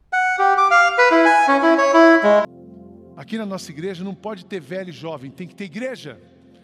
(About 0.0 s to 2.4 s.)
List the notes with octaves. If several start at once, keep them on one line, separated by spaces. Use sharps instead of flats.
F#5
G4
D6
F5
B4
E4
G#5
C#4
E4
C#5
E4
G#3